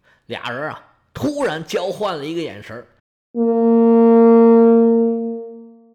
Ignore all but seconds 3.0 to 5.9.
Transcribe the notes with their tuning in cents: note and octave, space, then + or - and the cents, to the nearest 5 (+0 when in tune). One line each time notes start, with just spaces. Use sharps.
A#3 -25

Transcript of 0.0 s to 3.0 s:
俩人啊突然交换了一个眼神，